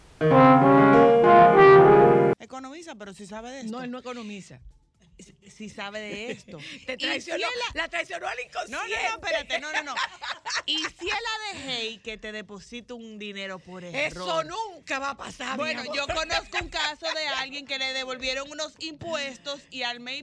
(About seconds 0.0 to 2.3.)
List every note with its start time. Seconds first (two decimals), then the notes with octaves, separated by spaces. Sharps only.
0.21 D#3
0.31 C#3 C4
0.61 G3 C#4
0.78 G#3
0.93 A#3
1.23 G#3 F4
1.38 F3
1.54 D#3 G4
1.65 C#3
1.75 F3
1.80 G#3
1.85 G3 G#4
2.00 A#3